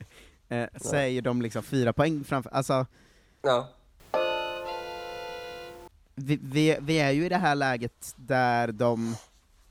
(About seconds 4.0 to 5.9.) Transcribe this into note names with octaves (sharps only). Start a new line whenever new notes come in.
F3 D4 F4 A4 C5 D#5 D#6 F#6
B4 F5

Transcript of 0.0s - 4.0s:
eh, är ju de liksom fyra poäng framför, alltså Ja.